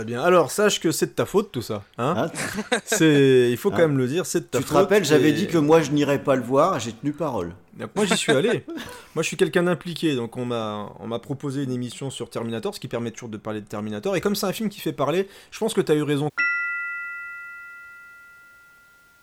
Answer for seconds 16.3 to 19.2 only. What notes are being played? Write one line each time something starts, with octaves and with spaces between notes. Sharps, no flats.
F6 B6 E7